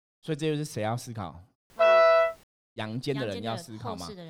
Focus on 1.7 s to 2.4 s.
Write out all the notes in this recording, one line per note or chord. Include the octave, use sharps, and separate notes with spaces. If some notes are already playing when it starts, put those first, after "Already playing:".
A3 F#4 B4 E5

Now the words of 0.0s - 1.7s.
所以这就是谁要思考？